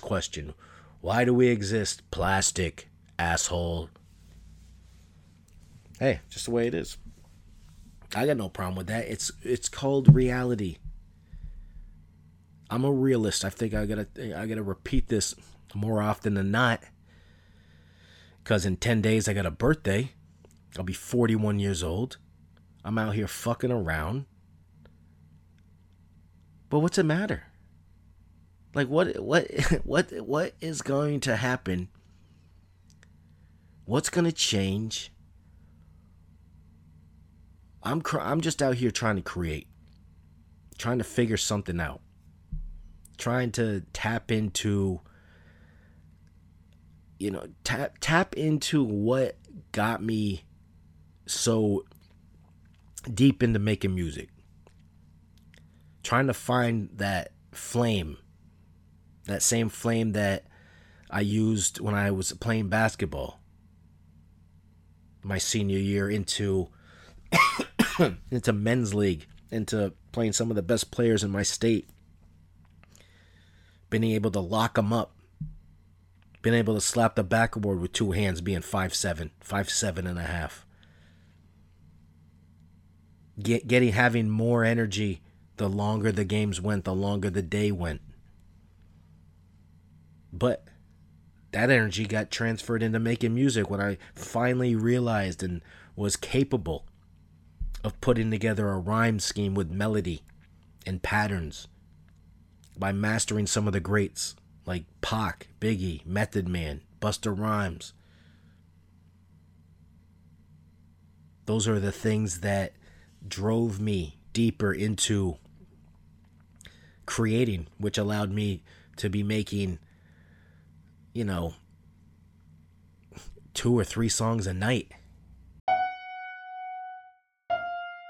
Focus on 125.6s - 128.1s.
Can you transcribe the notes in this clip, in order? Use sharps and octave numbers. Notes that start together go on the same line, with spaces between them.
F#5
F5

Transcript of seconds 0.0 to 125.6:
question. Why do we exist? Plastic, asshole. Hey, just the way it is. I got no problem with that. It's it's called reality. I'm a realist. I think I gotta I gotta repeat this more often than not. Cause in ten days I got a birthday. I'll be 41 years old. I'm out here fucking around. But what's it matter? Like what what what what is going to happen? What's going to change? I'm cr- I'm just out here trying to create. Trying to figure something out. Trying to tap into you know, tap tap into what got me so deep into making music. Trying to find that flame, that same flame that I used when I was playing basketball my senior year into into men's league, into playing some of the best players in my state. Being able to lock them up. Being able to slap the backboard with two hands, being five seven, five seven and a half get getting having more energy the longer the games went, the longer the day went. But that energy got transferred into making music when I finally realized and was capable of putting together a rhyme scheme with melody and patterns by mastering some of the greats like Pac, Biggie, Method Man, Busta Rhymes. Those are the things that drove me deeper into creating, which allowed me to be making, you know, two or three songs a night,